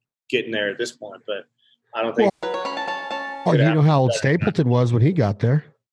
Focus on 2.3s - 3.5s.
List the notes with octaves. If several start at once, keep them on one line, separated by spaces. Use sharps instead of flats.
F#3 B4
C#5
C#4 B5
A5
C#4 A5
C#4 A5